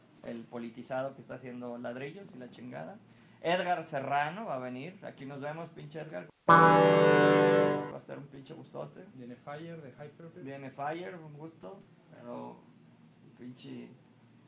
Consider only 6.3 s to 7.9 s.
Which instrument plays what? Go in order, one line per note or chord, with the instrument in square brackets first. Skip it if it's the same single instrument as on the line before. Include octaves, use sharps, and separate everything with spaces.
[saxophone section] G2 B2 D3 [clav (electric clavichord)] E3